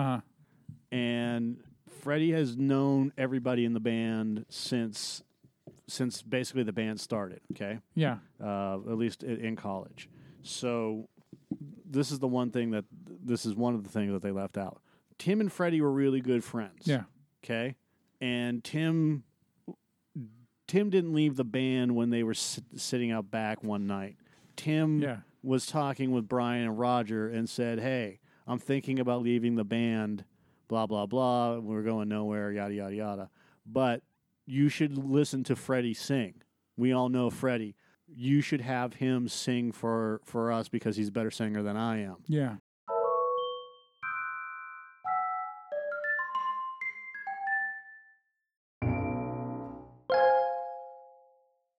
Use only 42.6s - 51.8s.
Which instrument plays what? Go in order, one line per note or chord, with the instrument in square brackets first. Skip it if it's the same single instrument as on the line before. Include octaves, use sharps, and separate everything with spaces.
[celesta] A#4 C#5 E5 A5 B5 E6
B4 C#6
G7
C6 D#6 E6 F#6 G6 D7
F#5 G#5 E6 F6 B6
D5
F6
A6
C6
C6
C7
G#6
G5
A6
[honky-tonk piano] B1 C#3 D7
[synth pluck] C5 F5 G#5